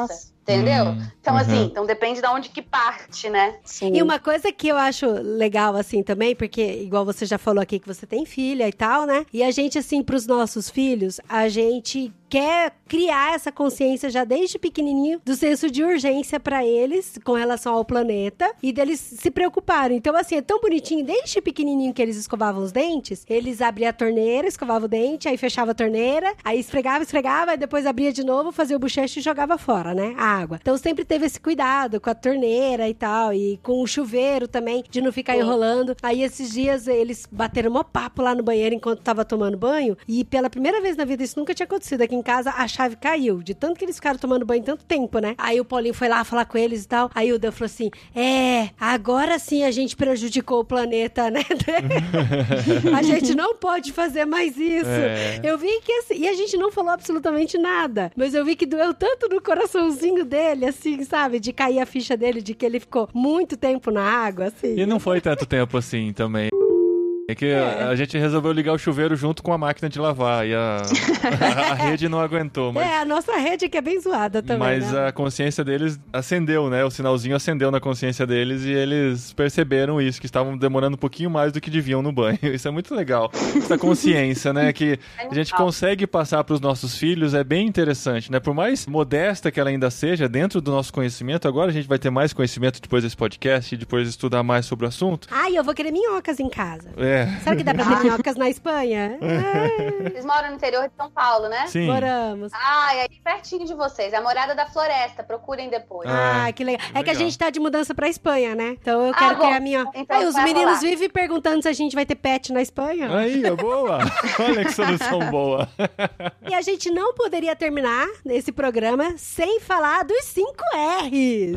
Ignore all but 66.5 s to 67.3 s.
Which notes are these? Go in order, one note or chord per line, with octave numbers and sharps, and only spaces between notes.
G4
A4
F4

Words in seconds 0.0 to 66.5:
Nossa. Entendeu? Hum, Então, uhum. assim, então depende de onde que parte, né? Sim. E uma coisa que eu acho legal, assim, também, porque, igual você já falou aqui, que você tem filha e tal, né? E a gente, assim, pros nossos filhos, a gente quer criar essa consciência já desde pequenininho do senso de urgência para eles com relação ao planeta e deles se preocuparem. Então, assim, é tão bonitinho, desde pequenininho que eles escovavam os dentes, eles abriam a torneira, escovavam o dente, aí fechava a torneira, aí esfregava, esfregava, e depois abria de novo, fazia o bochecho e jogava fora, né? A água. Então, sempre teve esse cuidado com a torneira e tal, e com o chuveiro também, de não ficar enrolando. Aí, esses dias, eles bateram um papo lá no banheiro enquanto tava tomando banho, e pela primeira vez na vida, isso nunca tinha acontecido aqui em casa, a chave caiu, de tanto que eles ficaram tomando banho tanto tempo, né? Aí o Paulinho foi lá falar com eles e tal. Aí o Dan falou assim: É, agora sim a gente prejudicou o planeta, né? a gente não pode fazer mais isso. É. Eu vi que assim, e a gente não falou absolutamente nada, mas eu vi que doeu tanto no coraçãozinho dele, assim, sabe? De cair a ficha dele, de que ele ficou muito tempo na água, assim. E não foi tanto tempo assim também.